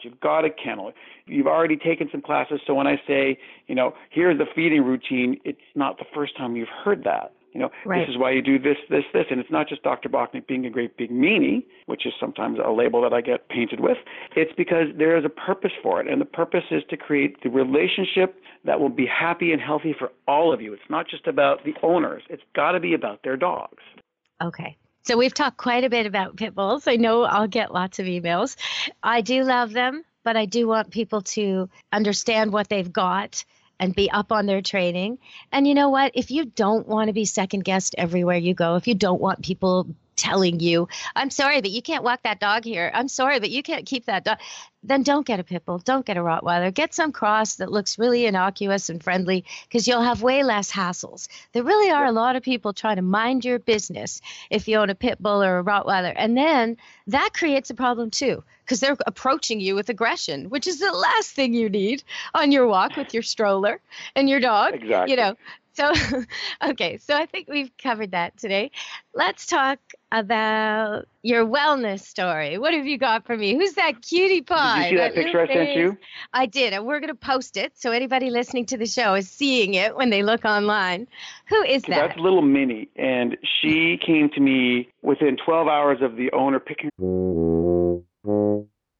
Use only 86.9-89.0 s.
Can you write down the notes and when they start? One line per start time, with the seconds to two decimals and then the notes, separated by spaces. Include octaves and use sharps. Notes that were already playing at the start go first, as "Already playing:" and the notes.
87.00 F#2
87.32 E2
87.63 F2
88.27 G#2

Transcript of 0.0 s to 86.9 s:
You've got a kennel. You've already taken some classes. So when I say, you know, here's the feeding routine, it's not the first time you've heard that. You know, right. this is why you do this, this, this. And it's not just Dr. Bachnick being a great big meanie, which is sometimes a label that I get painted with. It's because there is a purpose for it. And the purpose is to create the relationship that will be happy and healthy for all of you. It's not just about the owners. It's got to be about their dogs. Okay. So we've talked quite a bit about pit bulls. I know I'll get lots of emails. I do love them, but I do want people to understand what they've got and be up on their training. And you know what? If you don't want to be second guessed everywhere you go, if you don't want people telling you, I'm sorry, but you can't walk that dog here. I'm sorry, but you can't keep that dog. Then don't get a pit bull. Don't get a Rottweiler. Get some cross that looks really innocuous and friendly because you'll have way less hassles. There really are a lot of people trying to mind your business if you own a pit bull or a Rottweiler. And then that creates a problem too because they're approaching you with aggression, which is the last thing you need on your walk with your stroller and your dog. Exactly. You know, so, okay, so I think we've covered that today. Let's talk about your wellness story. What have you got for me? Who's that cutie pie? Did you see that, that picture I sent you? I did, and we're going to post it so anybody listening to the show is seeing it when they look online. Who is that? That's little Minnie, and she came to me within 12 hours of the owner picking